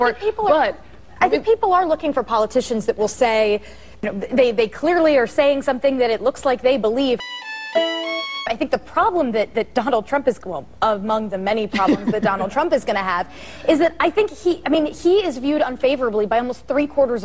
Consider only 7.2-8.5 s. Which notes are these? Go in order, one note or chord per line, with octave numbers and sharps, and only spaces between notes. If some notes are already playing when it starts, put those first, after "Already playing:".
Already playing: B5
A5
E4 A4 E5 B5
C#6